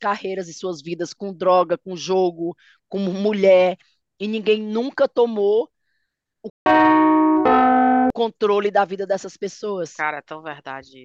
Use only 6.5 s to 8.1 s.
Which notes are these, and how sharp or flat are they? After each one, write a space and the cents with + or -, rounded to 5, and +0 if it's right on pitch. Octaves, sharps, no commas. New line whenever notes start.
D#4 +0 F#4 +0
C4 -45 A4 +0 F5 +35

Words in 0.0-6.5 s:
carreiras e suas vidas com droga, com jogo, com mulher, e ninguém nunca tomou o